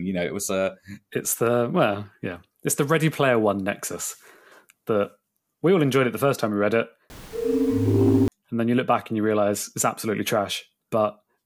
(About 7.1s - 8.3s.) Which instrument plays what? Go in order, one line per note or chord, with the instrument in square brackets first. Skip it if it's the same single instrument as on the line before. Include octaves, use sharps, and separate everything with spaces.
[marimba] A4 A#4
C4 C#4
G#2 A#3
B3 D4 E4 F4 G4
C4 C#4 E4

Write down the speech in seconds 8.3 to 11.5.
and then you look back and you realize it's absolutely trash, but